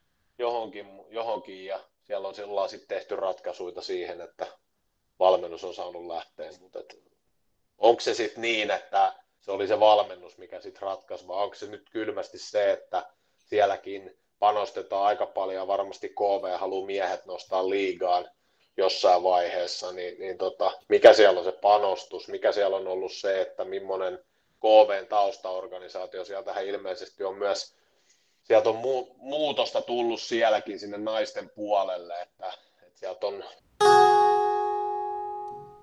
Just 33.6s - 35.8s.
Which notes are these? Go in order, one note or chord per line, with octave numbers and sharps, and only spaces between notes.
F#4 G#4